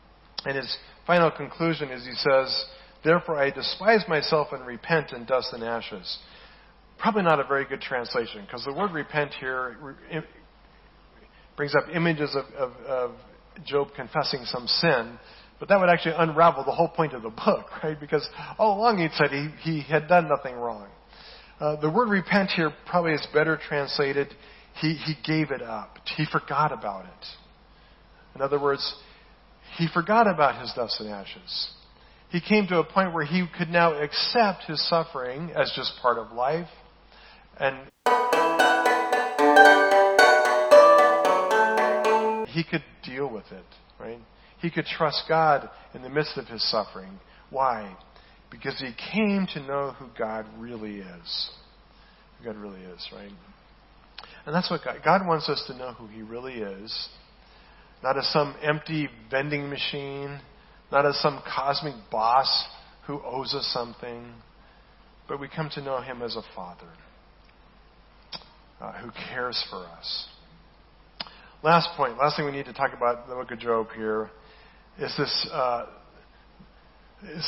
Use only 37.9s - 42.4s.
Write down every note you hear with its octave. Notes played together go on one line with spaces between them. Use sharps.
B3
E3
E3 F#5
B3
B3
D3
G5
G3 F#5
G3
B2 F#5
B2
E3 D5
B3
F#3
A3
B2
A3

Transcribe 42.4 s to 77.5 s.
he could deal with it, right? He could trust God in the midst of his suffering. Why? Because he came to know who God really is. Who God really is, right? And that's what God, God wants us to know who he really is. Not as some empty vending machine, not as some cosmic boss who owes us something, but we come to know him as a father uh, who cares for us. Last point, last thing we need to talk about the book of Job here is this uh, it's